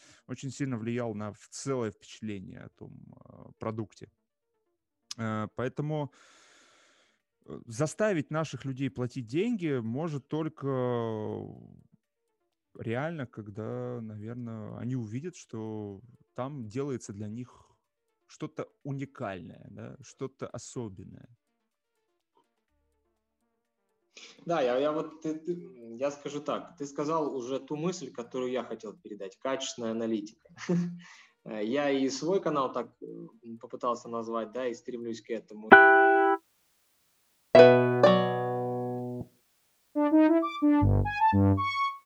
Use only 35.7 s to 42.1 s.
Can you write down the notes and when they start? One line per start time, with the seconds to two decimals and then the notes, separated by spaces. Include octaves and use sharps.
35.72 E4 G4 G5 F#6
37.55 B2 B3 B4 E5
38.03 F#3 D5
39.95 D4
40.11 D#4
40.28 E4
40.42 D6
40.62 D4
40.81 G1
41.05 G#5
41.20 A5
41.32 G2
41.57 C#6